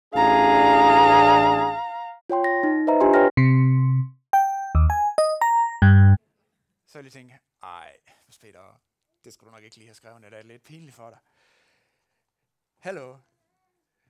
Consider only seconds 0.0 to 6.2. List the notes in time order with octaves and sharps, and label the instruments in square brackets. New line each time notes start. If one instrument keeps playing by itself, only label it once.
[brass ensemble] A1 D4 G#4 [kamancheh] F5 A#5
[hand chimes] F4 C#5 G5 C6
A#6
D#4
B4 C5 D#5 E5 A#5
D4 F4 G4 G#5 C6
B4 C#5 G5 F6 A#6
[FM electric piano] C3
G5
D#2
G#5
D#5
A#5
G2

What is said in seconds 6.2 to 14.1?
Så vil jeg tænke, ej, Peter, det skulle du nok ikke lige have skrevet, det er lidt pinligt for dig. Hallo.